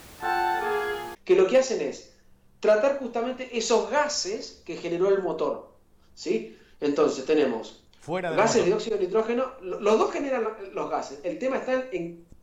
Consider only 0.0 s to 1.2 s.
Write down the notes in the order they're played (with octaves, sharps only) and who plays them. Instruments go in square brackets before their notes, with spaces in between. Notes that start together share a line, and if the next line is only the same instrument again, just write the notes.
[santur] F4 A4 G5 [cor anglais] F#5 [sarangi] A5
[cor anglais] A#3 [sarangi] G#4